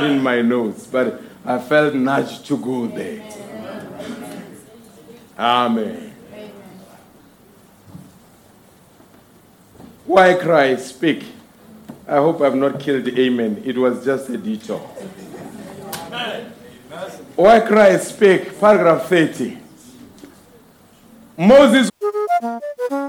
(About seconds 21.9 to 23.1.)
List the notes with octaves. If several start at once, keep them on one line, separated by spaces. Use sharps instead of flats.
G#4
G#4
F5
A#3
D5
B4
C#4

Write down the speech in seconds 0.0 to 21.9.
in my notes, but I felt nudged to go there. Amen. Why cry? Speak. I hope I've not killed Amen. It was just a detour. Why Cry Speak. Paragraph 30. Moses